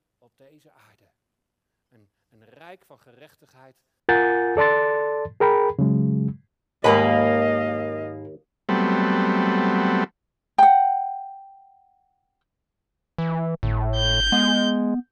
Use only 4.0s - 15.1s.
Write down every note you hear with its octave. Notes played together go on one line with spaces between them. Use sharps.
F4 A#4 F#5 G#5 G6 A6
A4 D5 A5 C6 A6
G#4 A#4 G5 B5
C#3 F#3 G#3
D#2 G#2 A#3 B4 D#5 F5
F#3 G3 A3 B3 C4
F#5 G5
E3
G#1 A2
G6
G#3 B3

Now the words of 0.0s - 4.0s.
op deze aarde. Een, een rijk van gerechtigheid